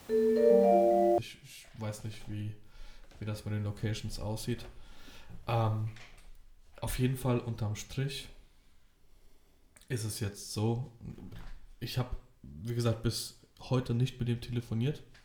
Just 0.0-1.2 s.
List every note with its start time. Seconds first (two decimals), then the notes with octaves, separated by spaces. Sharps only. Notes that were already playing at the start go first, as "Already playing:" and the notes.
0.09 A#3 A4
0.29 A#3
0.36 A#4 D5
0.50 G3
0.63 D5 F5
0.71 F4
0.91 G3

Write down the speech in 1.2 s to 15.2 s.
Ich, ich weiß nicht, wie, wie das mit den Locations aussieht. Ähm, auf jeden Fall unterm Strich ist es jetzt so, ich habe, wie gesagt, bis heute nicht mit ihm telefoniert.